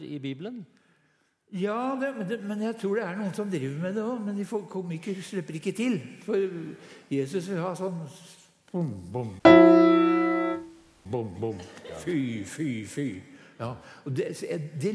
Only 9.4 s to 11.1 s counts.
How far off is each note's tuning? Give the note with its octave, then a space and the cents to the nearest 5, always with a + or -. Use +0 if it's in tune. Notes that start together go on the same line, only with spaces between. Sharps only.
F#3 -45 E4 +0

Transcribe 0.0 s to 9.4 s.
i Bibelen? Ja, det, men, det, men, jeg tror det er noen som driver med det òg. Men de komikere slipper ikke til. For Jesus vil ha sånn bom, bom,